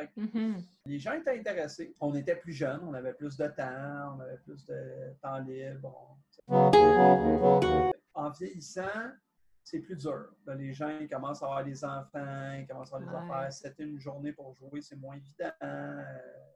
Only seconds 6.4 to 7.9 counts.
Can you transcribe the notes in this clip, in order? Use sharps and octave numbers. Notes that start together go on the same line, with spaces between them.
C#3 F#3 B3
D#2 G#4
C#3 F#3 B3
D#2
C#3 F#3 B3
D#2 F#4